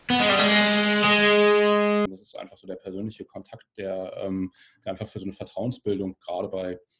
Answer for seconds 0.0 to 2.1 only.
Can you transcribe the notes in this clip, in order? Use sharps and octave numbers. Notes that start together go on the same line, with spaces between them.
B3
G#3
G3
G#3
G#3